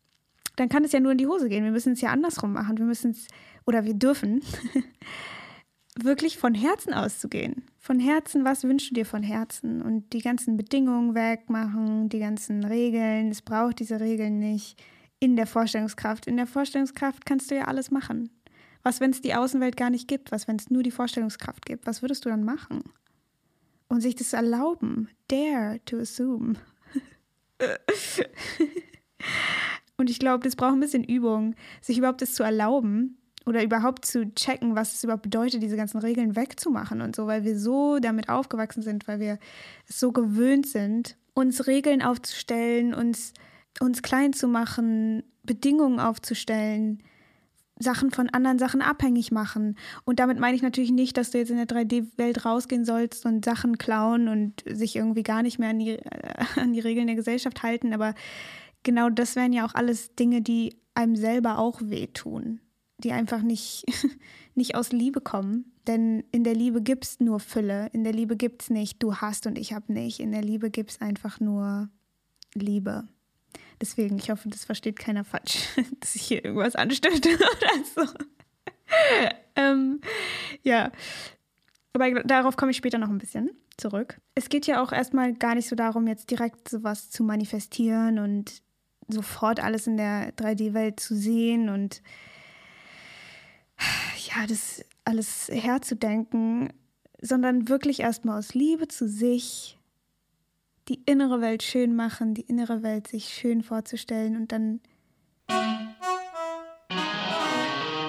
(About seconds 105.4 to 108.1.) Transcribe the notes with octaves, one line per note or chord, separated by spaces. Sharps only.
A3 F#4
F#4
E4
F#3
G#3 D#4
E3
F#3
G#3 E4
D#4
B2
C#3
D#3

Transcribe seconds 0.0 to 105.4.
dann kann es ja nur in die Hose gehen. Wir müssen es ja andersrum machen. Wir müssen es, oder wir dürfen, wirklich von Herzen auszugehen. Von Herzen, was wünschst du dir von Herzen? Und die ganzen Bedingungen wegmachen, die ganzen Regeln. Es braucht diese Regeln nicht in der Vorstellungskraft. In der Vorstellungskraft kannst du ja alles machen. Was, wenn es die Außenwelt gar nicht gibt? Was, wenn es nur die Vorstellungskraft gibt? Was würdest du dann machen? Und sich das erlauben. Dare to assume. Und ich glaube, das braucht ein bisschen Übung, sich überhaupt das zu erlauben, oder überhaupt zu checken, was es überhaupt bedeutet, diese ganzen Regeln wegzumachen und so, weil wir so damit aufgewachsen sind, weil wir es so gewöhnt sind, uns Regeln aufzustellen, uns, uns klein zu machen, Bedingungen aufzustellen, Sachen von anderen Sachen abhängig machen. Und damit meine ich natürlich nicht, dass du jetzt in der 3D-Welt rausgehen sollst und Sachen klauen und sich irgendwie gar nicht mehr an die, an die Regeln der Gesellschaft halten, aber genau das wären ja auch alles Dinge, die einem selber auch wehtun die einfach nicht, nicht aus Liebe kommen. Denn in der Liebe gibt es nur Fülle. In der Liebe gibt es nicht, du hast und ich habe nicht. In der Liebe gibt es einfach nur Liebe. Deswegen, ich hoffe, das versteht keiner falsch, dass ich hier irgendwas anstöße oder so. ähm, ja, aber darauf komme ich später noch ein bisschen zurück. Es geht ja auch erstmal gar nicht so darum, jetzt direkt sowas zu manifestieren und sofort alles in der 3D-Welt zu sehen und ja, das alles herzudenken, sondern wirklich erstmal aus Liebe zu sich die innere Welt schön machen, die innere Welt sich schön vorzustellen und dann